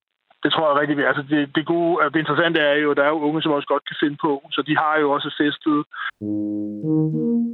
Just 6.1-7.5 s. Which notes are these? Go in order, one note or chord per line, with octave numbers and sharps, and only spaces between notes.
G#2
D#3
A#3